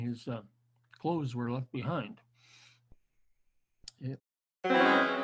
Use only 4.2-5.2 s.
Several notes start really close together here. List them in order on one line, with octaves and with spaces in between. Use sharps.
F#3 C4 E3 C#4 G#3